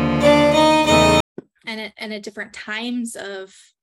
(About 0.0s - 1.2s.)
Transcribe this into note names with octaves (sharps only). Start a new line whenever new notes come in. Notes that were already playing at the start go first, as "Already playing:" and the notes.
Already playing: D#2 D3 F3
D4 D5
D#4 D#5
E2 C#3 E3 A3 D#4 D#5